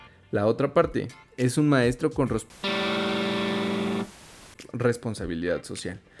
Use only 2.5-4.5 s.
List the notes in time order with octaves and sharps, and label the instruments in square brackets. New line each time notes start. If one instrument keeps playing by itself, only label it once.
[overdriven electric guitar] A2 G3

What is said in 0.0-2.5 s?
La otra parte es un maestro con